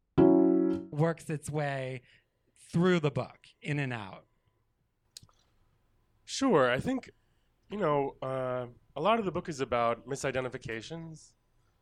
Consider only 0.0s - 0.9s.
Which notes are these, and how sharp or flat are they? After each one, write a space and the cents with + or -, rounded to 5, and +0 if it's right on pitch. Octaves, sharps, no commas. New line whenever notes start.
F#3 +0 C#4 +0 E4 +0